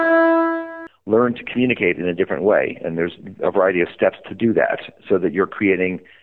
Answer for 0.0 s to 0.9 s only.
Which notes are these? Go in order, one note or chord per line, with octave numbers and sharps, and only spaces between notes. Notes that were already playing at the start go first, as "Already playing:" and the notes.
Already playing: E4